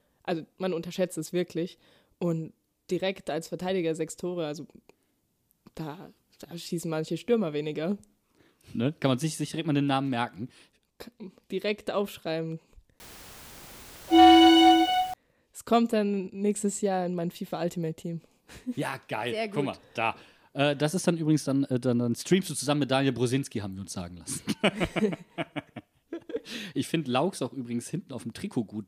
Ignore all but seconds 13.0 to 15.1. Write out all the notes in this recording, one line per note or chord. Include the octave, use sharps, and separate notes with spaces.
E4 F#5